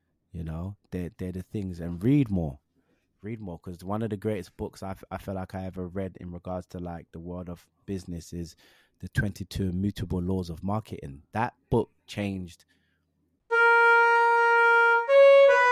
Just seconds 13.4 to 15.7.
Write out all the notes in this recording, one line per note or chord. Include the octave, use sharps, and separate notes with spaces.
A#4
C#5
B4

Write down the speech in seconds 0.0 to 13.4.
You know, they're they're the things, and read more, read more, because one of the greatest books I I feel like I ever read in regards to like the world of business is the Twenty Two Immutable Laws of Marketing. That book changed